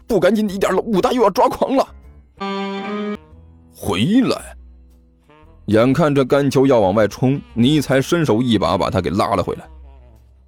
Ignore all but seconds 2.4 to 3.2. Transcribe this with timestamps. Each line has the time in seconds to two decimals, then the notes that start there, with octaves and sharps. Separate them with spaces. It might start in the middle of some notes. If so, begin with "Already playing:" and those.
Already playing: G3
2.85 G#3